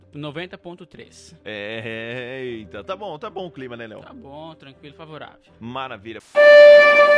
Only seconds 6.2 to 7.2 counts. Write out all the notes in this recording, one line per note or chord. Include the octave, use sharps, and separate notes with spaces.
D5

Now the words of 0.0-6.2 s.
90.3. É, eita, tá bom, tá bom o clima, né, Léo? Tá bom, tranquilo, favorável. Maravilha,